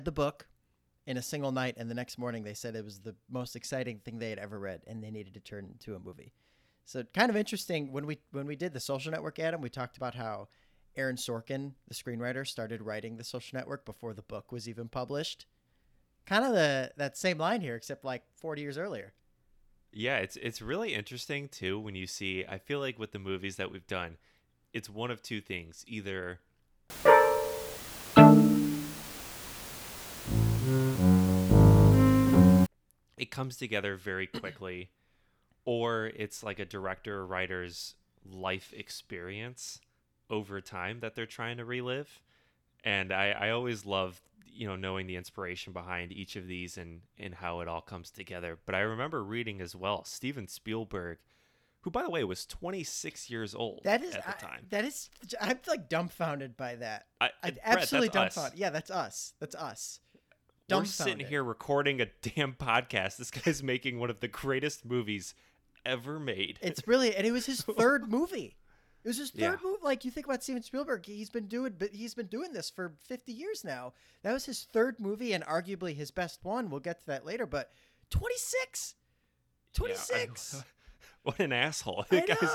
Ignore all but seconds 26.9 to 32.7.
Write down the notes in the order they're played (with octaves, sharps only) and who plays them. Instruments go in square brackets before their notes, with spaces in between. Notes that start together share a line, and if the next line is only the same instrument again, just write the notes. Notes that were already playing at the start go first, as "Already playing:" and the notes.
[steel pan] A4 A#4 C5 D5
[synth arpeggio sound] D#3 A3 D4 E6
[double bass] A1
C3
F#2
G#1 F2
C4
F#2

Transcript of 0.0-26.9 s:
the book in a single night, and the next morning they said it was the most exciting thing they had ever read, and they needed to turn into a movie. So kind of interesting when we when we did the Social Network, Adam, we talked about how Aaron Sorkin, the screenwriter, started writing the Social Network before the book was even published. Kind of the that same line here, except like 40 years earlier. yeah it's it's really interesting too when you see i feel like with the movies that we've done it's one of two things either